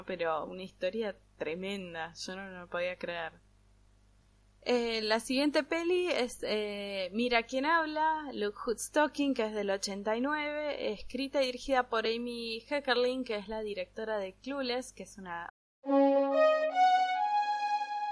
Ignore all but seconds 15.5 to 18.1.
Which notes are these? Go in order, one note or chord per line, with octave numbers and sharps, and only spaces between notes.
C#4
D#5
F#5
G#5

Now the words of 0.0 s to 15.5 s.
Pero una historia tremenda, yo no lo podía creer. Eh, la siguiente peli es eh, Mira quién habla, Luke Hoodstocking, que es del 89, escrita y dirigida por Amy Heckerling, que es la directora de Clueless, que es una